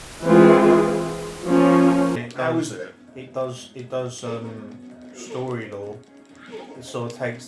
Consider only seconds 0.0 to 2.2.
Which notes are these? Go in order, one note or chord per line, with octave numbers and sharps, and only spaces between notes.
E3 G#3 C4 F4 G#4
F3 A#3 C#4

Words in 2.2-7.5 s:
it How does, is it? It does it does um, story lore. It sort of takes